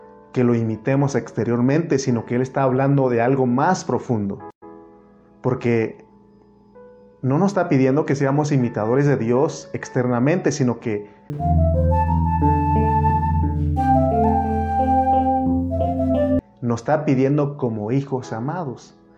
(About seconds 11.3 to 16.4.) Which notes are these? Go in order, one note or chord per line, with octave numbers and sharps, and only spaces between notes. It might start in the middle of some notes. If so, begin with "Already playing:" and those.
Already playing: D3
E2 F5
E5
E2 C5
A5
E2 A#5
A5
D3 A5
A3
E2
D3
C4 G5
E5
A3 F5
A5
G5
A3
C4
C4
F2
E5
C4 F5
E5
C4 D5